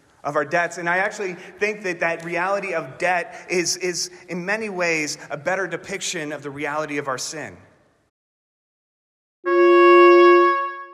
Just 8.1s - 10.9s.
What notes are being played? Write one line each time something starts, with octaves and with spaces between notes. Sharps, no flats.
F4 C#5